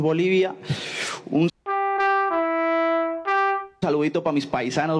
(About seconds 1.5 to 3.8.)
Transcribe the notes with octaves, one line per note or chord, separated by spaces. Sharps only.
G4
G4
E4
G4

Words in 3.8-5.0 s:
saludito para mis paisanos